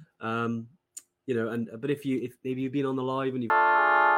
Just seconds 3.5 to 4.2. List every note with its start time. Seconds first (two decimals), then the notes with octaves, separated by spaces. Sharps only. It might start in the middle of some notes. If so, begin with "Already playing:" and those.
Already playing: A3 D4 F4 A4
3.76 G#4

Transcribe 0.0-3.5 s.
Um, you know, and but if you if maybe you've been on the live and you